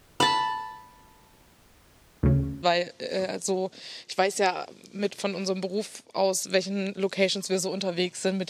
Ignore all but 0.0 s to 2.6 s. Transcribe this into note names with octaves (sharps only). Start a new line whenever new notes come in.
A5 B5
D2 C#3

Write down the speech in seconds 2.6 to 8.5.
weil äh, so, ich weiß ja mit von unserem Beruf aus, welchen Locations wir so unterwegs sind mit